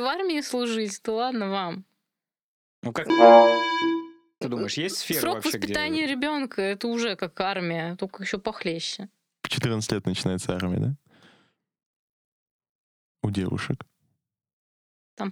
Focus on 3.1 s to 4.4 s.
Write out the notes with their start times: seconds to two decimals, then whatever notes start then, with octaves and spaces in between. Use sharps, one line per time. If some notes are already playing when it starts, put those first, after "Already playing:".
Already playing: E4
3.19 A#2